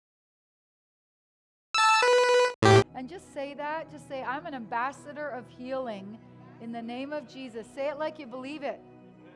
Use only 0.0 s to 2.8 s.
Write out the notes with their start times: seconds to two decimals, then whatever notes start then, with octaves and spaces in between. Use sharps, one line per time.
1.74 A5 E6
2.02 B4
2.62 A2 G4